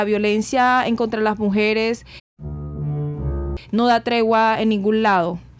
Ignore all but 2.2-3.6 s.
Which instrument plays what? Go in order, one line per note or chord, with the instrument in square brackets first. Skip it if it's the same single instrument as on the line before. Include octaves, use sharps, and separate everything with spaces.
[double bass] D2
D3
C#2